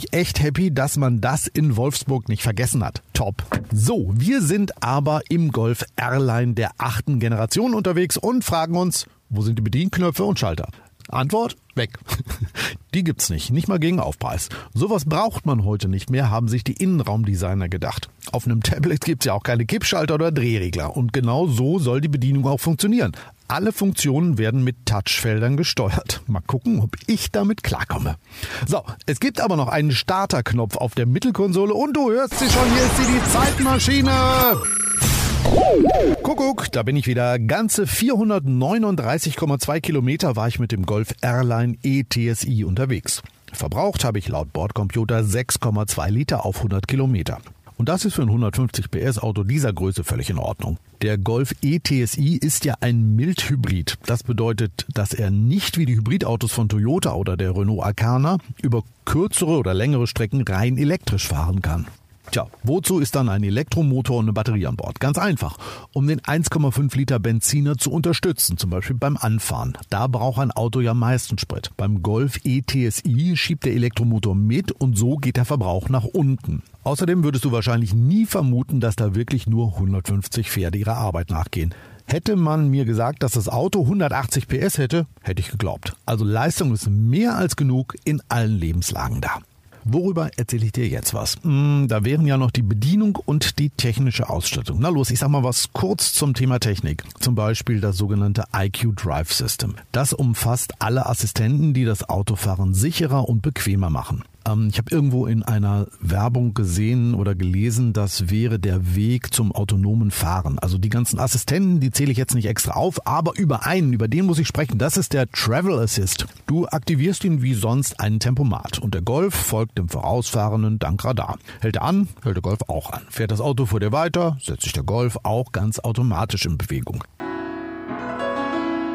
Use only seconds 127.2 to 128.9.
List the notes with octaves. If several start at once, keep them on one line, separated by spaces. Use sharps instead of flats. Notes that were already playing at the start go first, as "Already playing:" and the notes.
Already playing: B1 B2 F#3 C#4 E4 F#4
B1 B2 G#3
B4
E5
C#5
C#4
E4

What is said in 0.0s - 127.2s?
ich echt happy, dass man das in Wolfsburg nicht vergessen hat. Top. So, wir sind aber im Golf Airline der achten Generation unterwegs und fragen uns, wo sind die Bedienknöpfe und Schalter? Antwort? Weg. Die gibt's nicht, nicht mal gegen Aufpreis. Sowas braucht man heute nicht mehr, haben sich die Innenraumdesigner gedacht. Auf einem Tablet gibt's ja auch keine Kippschalter oder Drehregler und genau so soll die Bedienung auch funktionieren. Alle Funktionen werden mit Touchfeldern gesteuert. Mal gucken, ob ich damit klarkomme. So, es gibt aber noch einen Starterknopf auf der Mittelkonsole und du hörst sie schon, hier ist sie die Zeitmaschine. Kuckuck, da bin ich wieder. Ganze 439,2 Kilometer war ich mit dem Golf Airline ETSI unterwegs. Verbraucht habe ich laut Bordcomputer 6,2 Liter auf 100 Kilometer. Und das ist für ein 150 PS Auto dieser Größe völlig in Ordnung. Der Golf ETSI ist ja ein Mildhybrid. Das bedeutet, dass er nicht wie die Hybridautos von Toyota oder der Renault Arcana über kürzere oder längere Strecken rein elektrisch fahren kann. Tja, wozu ist dann ein Elektromotor und eine Batterie an Bord? Ganz einfach, um den 1,5 Liter Benziner zu unterstützen, zum Beispiel beim Anfahren. Da braucht ein Auto ja meisten Sprit. Beim Golf ETSI schiebt der Elektromotor mit und so geht der Verbrauch nach unten. Außerdem würdest du wahrscheinlich nie vermuten, dass da wirklich nur 150 Pferde ihrer Arbeit nachgehen. Hätte man mir gesagt, dass das Auto 180 PS hätte, hätte ich geglaubt. Also Leistung ist mehr als genug in allen Lebenslagen da. Worüber erzähle ich dir jetzt was? Hm, da wären ja noch die Bedienung und die technische Ausstattung. Na los, ich sag mal was kurz zum Thema Technik. Zum Beispiel das sogenannte IQ Drive System. Das umfasst alle Assistenten, die das Autofahren sicherer und bequemer machen. Ähm, ich habe irgendwo in einer Werbung gesehen oder gelesen, das wäre der Weg zum autonomen Fahren. Also die ganzen Assistenten, die zähle ich jetzt nicht extra auf, aber über einen, über den muss ich sprechen. Das ist der Travel Assist. Du aktivierst ihn wie sonst einen Tempomat und der Golf folgt dem vorausfahrenden dank Radar. Hält er an, hält der Golf auch an. Fährt das Auto vor dir weiter, setzt sich der Golf auch ganz automatisch in Bewegung.